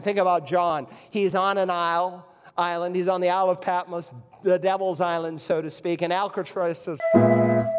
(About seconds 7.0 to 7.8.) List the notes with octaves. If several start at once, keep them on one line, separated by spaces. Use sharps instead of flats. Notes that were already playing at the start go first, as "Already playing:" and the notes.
Already playing: E5
A#2 G#3 B3